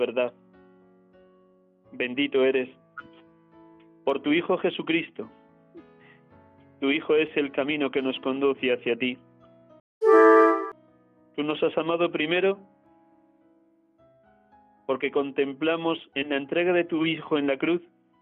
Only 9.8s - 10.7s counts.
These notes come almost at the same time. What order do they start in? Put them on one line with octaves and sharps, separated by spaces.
A4 G4 E4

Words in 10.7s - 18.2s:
Tú nos has amado primero porque contemplamos en la entrega de tu Hijo en la cruz